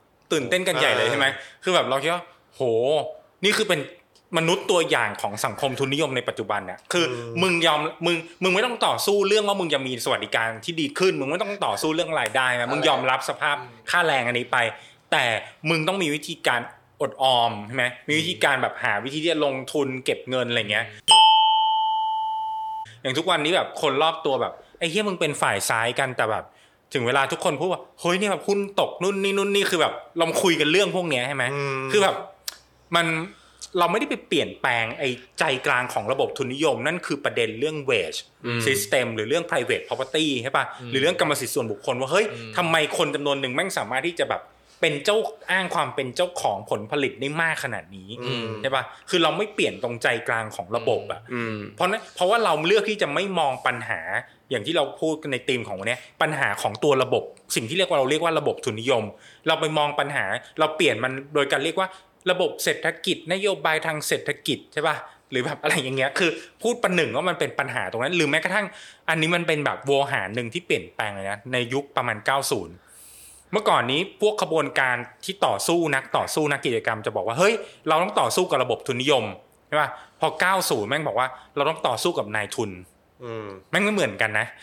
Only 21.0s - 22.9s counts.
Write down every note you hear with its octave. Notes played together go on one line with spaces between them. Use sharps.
A5 F#7 G7